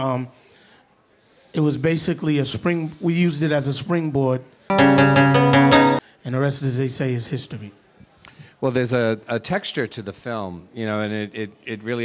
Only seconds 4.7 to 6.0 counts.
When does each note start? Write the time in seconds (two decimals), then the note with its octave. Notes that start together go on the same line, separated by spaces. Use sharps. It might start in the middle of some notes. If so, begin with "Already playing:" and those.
Already playing: G3
4.78 C#3
4.98 C#3
5.16 C#3
5.34 B3
5.53 C#3
5.71 C#3 D#4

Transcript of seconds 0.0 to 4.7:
Um, it was basically a spring. We used it as a springboard,